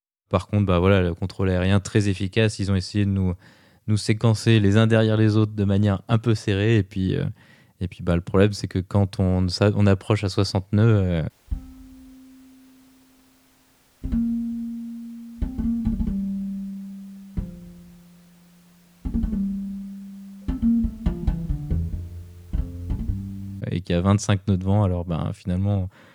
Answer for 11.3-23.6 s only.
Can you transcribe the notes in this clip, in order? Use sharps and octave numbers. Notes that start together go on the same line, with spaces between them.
C4
C4
A#3
C4
A3
A#3
A3
G3
A3
G3
F3
C4
A#3
A3
G3
C4
A#3
A3
F3
E3
D3
E2
F2
E2
F2
G2
A2
G2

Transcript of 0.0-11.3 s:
Par contre, bah voilà, le contrôle aérien très efficace. Ils ont essayé de nous, nous séquencer les uns derrière les autres de manière un peu serrée. Et puis, euh, et puis bah, le problème, c'est que quand on, on approche à 60 nœuds euh,